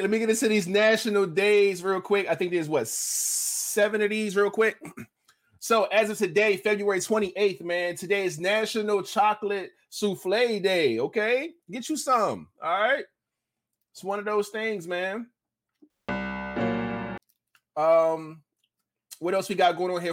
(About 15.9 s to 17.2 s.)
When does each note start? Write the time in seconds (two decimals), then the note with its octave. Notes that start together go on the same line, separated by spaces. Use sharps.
16.09 C2
16.56 A#2 F#3 A#3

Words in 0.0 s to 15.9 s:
Let me get into these national days real quick. I think there's what seven of these, real quick. So, as of today, February 28th, man, today is National Chocolate Souffle Day. Okay, get you some. All right, it's one of those things, man.